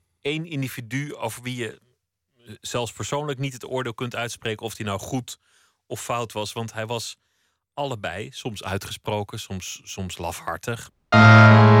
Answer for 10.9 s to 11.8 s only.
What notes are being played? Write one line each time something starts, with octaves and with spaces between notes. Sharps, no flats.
A2 D#5 F5
G#3